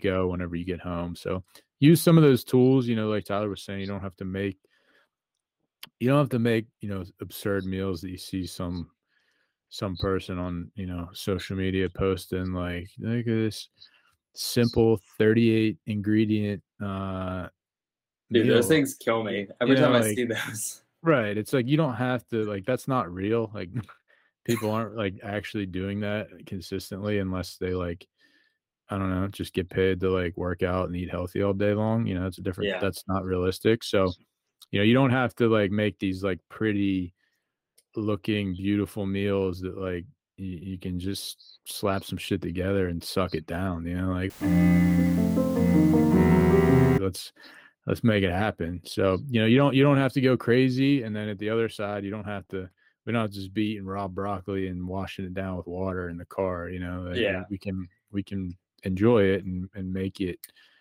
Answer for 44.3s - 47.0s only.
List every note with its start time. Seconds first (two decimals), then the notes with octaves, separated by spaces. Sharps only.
44.41 F2 D4
44.60 D4
44.79 D4
44.98 C4
45.17 A3
45.36 C4
45.55 F2 A#3
45.74 D#3
45.93 A#3
46.12 E2 F#3
46.31 F#3
46.50 G4
46.69 C3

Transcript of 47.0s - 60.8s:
let's let's make it happen. So, you know, you don't you don't have to go crazy and then at the other side, you don't have to we don't just be eating raw broccoli and washing it down with water in the car. You know, Yeah. we can we can enjoy it and and make it